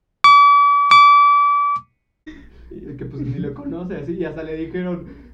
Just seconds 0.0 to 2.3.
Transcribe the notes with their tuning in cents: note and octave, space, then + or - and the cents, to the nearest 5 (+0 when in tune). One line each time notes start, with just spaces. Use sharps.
D6 -40
D6 -30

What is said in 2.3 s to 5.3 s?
Y que pues ni lo conoce así, y hasta le dijeron,